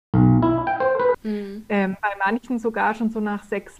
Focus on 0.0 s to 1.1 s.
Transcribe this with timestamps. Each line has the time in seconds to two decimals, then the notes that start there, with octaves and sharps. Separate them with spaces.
0.14 B1
0.43 E4
0.67 G5
0.80 C5
1.00 B4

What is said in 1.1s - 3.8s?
Mhm. Ähm, bei manchen sogar schon so nach sechs